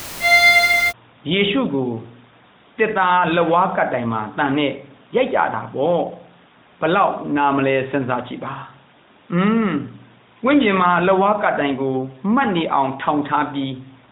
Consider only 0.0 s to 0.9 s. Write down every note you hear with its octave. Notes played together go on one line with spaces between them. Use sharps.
F5 C7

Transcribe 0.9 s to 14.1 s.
ယေရှုကိုတစ်သားလဝါကတိုင်မှာတန်နဲ့ရိုက်ကြတာပေါ့ဘလောက်နာမလဲစဉ်းစားကြည့်ပါอืมဝိညာဉ်မှာလဝါကတိုင်ကိုမှတ်နေအောင်ထောင်ထားပြီး